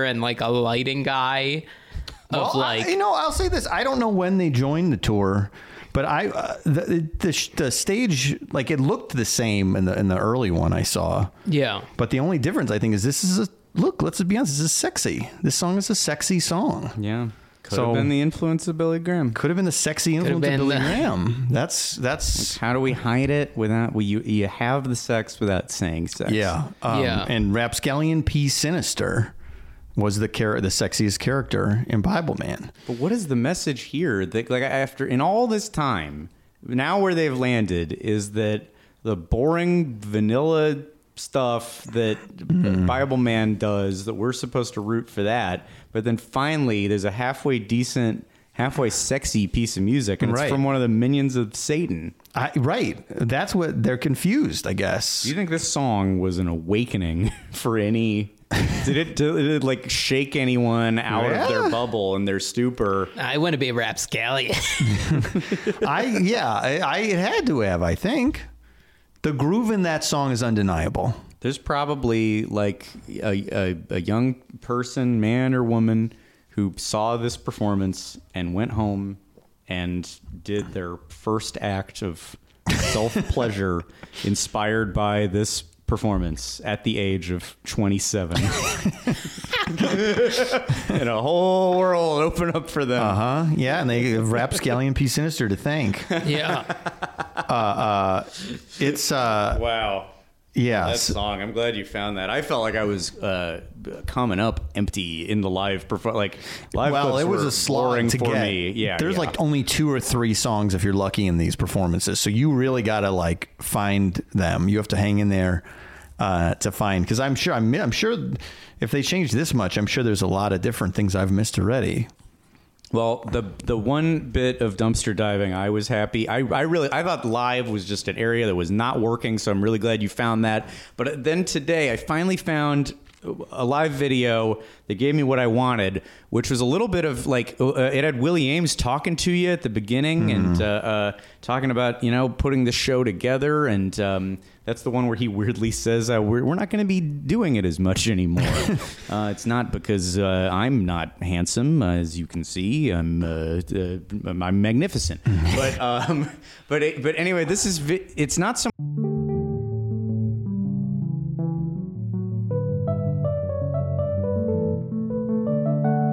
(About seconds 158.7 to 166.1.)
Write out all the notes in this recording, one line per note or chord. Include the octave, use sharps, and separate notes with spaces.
D3
A3
G4
E2
G4
E2
A2
A2
A3
A2
C#2
G3
C#3
C#3
E3
C#2
E3
C#2
F#3
A2
F#3
A2
D3 B4
G2
G2 E5
D3
F#2 D5
F#2
C#5
C#3
E5
F#2
G2 D5
G2
B4
A3
A4
E3
B2
A3
C#2 B4
A3
D3 D5
D3 E5
A3 F#5